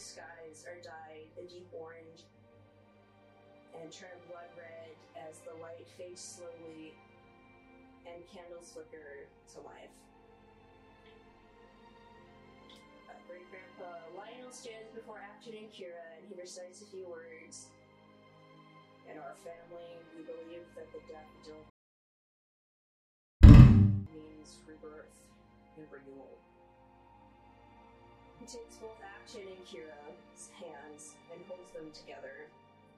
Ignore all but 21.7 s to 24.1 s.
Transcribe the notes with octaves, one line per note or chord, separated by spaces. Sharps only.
G2
D3
C#3
G2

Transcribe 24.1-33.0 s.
means rebirth and renewal. He takes both Afton and Kira's hands and holds them together.